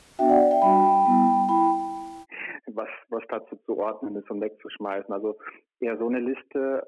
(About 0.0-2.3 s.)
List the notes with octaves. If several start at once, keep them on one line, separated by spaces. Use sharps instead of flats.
B3 D4 F#4 E5 G5
D5 F#5
E5 G5
G3 D4 F#4 G5 B5
G3 B3 E4
E4 G5 B5